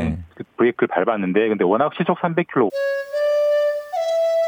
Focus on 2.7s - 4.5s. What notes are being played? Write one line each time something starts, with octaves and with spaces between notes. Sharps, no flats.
C#5
D5
F#5
E5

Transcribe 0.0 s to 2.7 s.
예. 그 브레이크를 밟았는데 근데 워낙 시속 300km